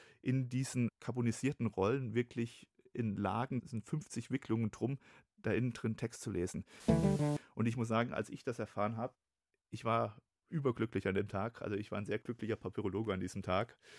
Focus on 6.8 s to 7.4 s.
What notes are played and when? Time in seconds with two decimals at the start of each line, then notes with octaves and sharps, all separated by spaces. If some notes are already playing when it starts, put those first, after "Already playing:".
6.88 D2 D3 E3 A3
7.03 D3 G3
7.19 D3